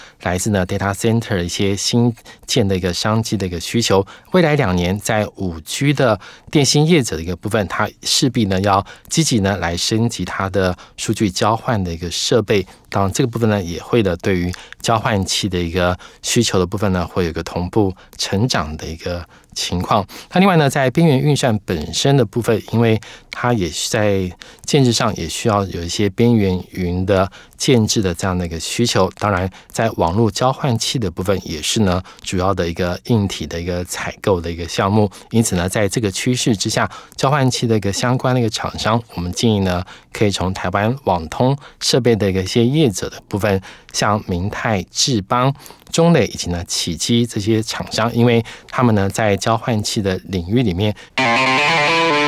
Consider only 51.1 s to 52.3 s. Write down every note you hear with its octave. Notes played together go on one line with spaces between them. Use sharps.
C3
A#2
C3
C3
D3
E3
D3
E3
D3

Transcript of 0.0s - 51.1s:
来自呢 data center 一些新 建的一个商机的一个需求。未来两年，在五 G 的 电信业者的一个部分，它势必呢要积己呢来升级它的数据交换的一个设备。当然，这个部分呢也会的对于交换器的一个需求的部分呢，会有一个同步成长的一个情况。那另外呢，在边缘运算本身的部分，因为它也是在建制上也需要有一些边缘云的建制的这样的一个需求。当然，在网络交换器的部分也是呢主要的一个硬体的一个采购的一个项目。因此呢，在这个趋势之下，交换器的一个相关的一个厂商，我们建议呢可以从台湾网通设备的一个一些业者的部分，像明泰、智邦、中磊以及呢启基这些厂商，因为他们呢在交换器的领域里面。